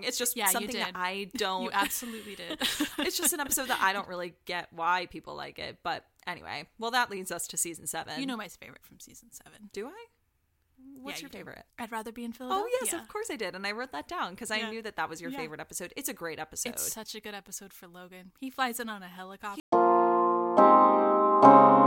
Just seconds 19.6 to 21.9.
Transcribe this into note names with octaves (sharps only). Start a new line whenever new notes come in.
F3 A#3 F4
G#3 C4 D#4 G4
C#3 G#3 C4 D#4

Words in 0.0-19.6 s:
It's just Yeah, something that. I don't. you absolutely did. it's just an episode that I don't really get why people like it. But anyway, well, that leads us to season seven. you know my favorite from season seven. do I? What's Yeah, your you favorite? I'd rather be in oh, Philadelphia. Oh yes, of course I did, and I wrote that down because I knew that that was your favorite episode. It's a great episode. It's such a good episode for Logan. He flies in on a helicopter.